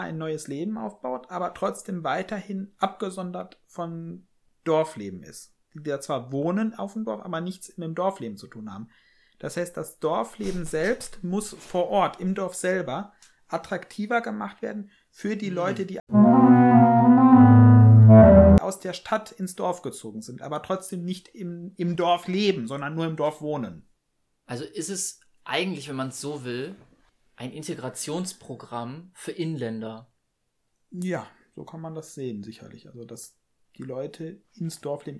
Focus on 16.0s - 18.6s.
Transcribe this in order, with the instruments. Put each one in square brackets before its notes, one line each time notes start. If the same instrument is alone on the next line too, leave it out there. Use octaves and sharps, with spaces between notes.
[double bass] B2 [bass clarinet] G#3
[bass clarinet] A#3
C4
B3
A#3
B3
C4
[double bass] A2 [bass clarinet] B3
[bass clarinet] A3
[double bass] E2 [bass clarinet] G3
[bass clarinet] G3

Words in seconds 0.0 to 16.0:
ein neues Leben aufbaut, aber trotzdem weiterhin abgesondert von Dorfleben ist. Die da zwar wohnen auf dem Dorf, aber nichts mit dem Dorfleben zu tun haben. Das heißt, das Dorfleben selbst muss vor Ort, im Dorf selber, attraktiver gemacht werden für die mhm. Leute, die